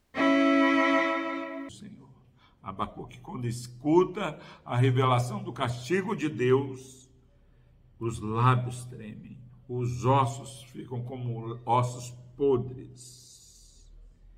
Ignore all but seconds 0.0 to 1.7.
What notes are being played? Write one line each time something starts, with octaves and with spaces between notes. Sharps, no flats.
C#4 E4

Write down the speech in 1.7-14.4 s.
Senhor. Abacuque, quando escuta a revelação do castigo de Deus, os lábios tremem, os ossos ficam como ossos podres.